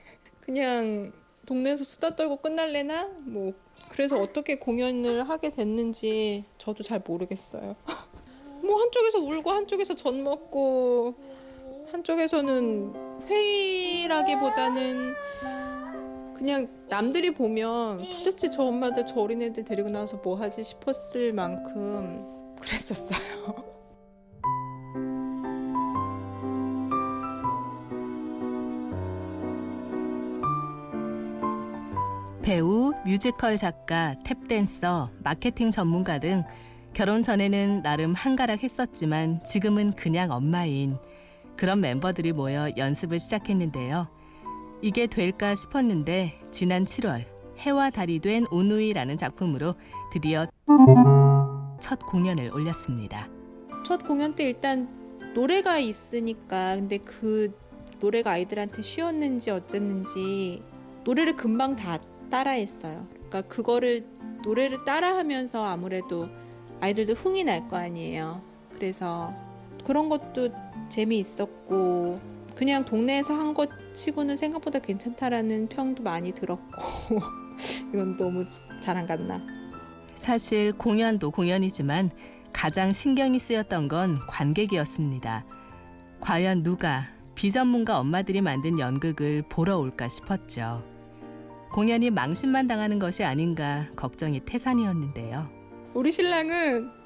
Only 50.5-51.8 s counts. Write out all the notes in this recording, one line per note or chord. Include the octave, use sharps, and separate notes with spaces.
D4
C4
C3
B3
C#3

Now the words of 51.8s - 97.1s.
첫 공연을 올렸습니다. 첫 공연 때 일단 노래가 있으니까 근데 그 노래가 아이들한테 쉬웠는지 어쨌는지 노래를 금방 다 따라했어요. 그러니까 그거를 노래를 따라하면서 아무래도 아이들도 흥이 날거 아니에요. 그래서 그런 것도 재미있었고 그냥 동네에서 한것 치고는 생각보다 괜찮다라는 평도 많이 들었고 이건 너무 잘안 갔나. 사실 공연도 공연이지만 가장 신경이 쓰였던 건 관객이었습니다. 과연 누가 비전문가 엄마들이 만든 연극을 보러 올까 싶었죠. 공연이 망신만 당하는 것이 아닌가 걱정이 태산이었는데요. 우리 신랑은